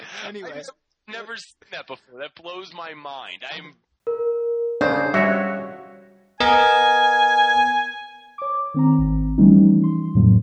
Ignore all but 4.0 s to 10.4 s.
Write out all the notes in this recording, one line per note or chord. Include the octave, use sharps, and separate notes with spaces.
A#4
C#3 D4 C5
C#3 G3 G#3 F#4 C#5 E5
B3 A#4 D#5 G#5
C#5 D6
D#3 C4 A#5
G#1
E3 F3 G3 A3 C#4 D#4
C6
F2 A2 C#3 F#3 A#3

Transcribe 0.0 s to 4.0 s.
Anyway. I've never seen that before. That blows my mind. I'm